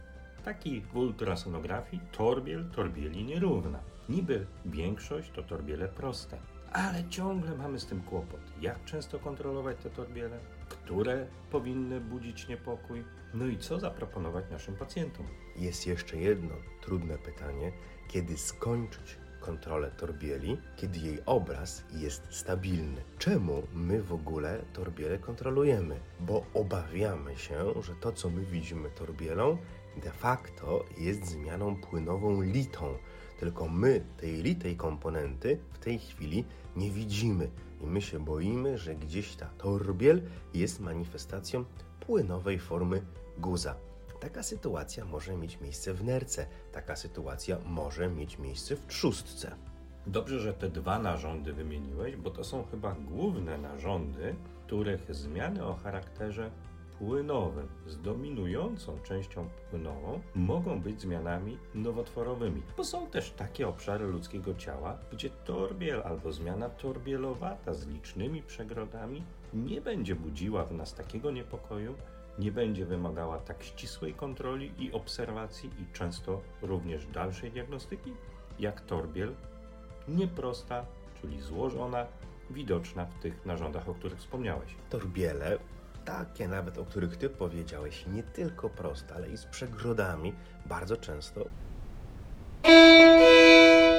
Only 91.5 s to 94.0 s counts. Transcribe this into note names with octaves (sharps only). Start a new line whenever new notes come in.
E4
E4 B4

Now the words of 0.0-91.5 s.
taki w ultrasonografii torbiel torbieli nierówna. Niby większość to torbiele proste, ale ciągle mamy z tym kłopot. Jak często kontrolować te torbiele? Które powinny budzić niepokój? No i co zaproponować naszym pacjentom? Jest jeszcze jedno trudne pytanie: kiedy skończyć kontrolę torbieli, kiedy jej obraz jest stabilny? Czemu my w ogóle torbiele kontrolujemy? Bo obawiamy się, że to, co my widzimy torbielą, de facto jest zmianą płynową litą. Tylko my tej litej komponenty w tej chwili nie widzimy i my się boimy, że gdzieś ta torbiel jest manifestacją płynowej formy guza. Taka sytuacja może mieć miejsce w nerce, taka sytuacja może mieć miejsce w trzustce. Dobrze, że te dwa narządy wymieniłeś, bo to są chyba główne narządy, których zmiany o charakterze płynowym z dominującą częścią płynową mogą być zmianami nowotworowymi. Bo są też takie obszary ludzkiego ciała, gdzie torbiel albo zmiana torbielowata z licznymi przegrodami nie będzie budziła w nas takiego niepokoju, nie będzie wymagała tak ścisłej kontroli i obserwacji i często również dalszej diagnostyki, jak torbiel nieprosta, czyli złożona, widoczna w tych narządach, o których wspomniałeś. Torbiele, takie nawet, o których Ty powiedziałeś, nie tylko proste, ale i z przegrodami, bardzo często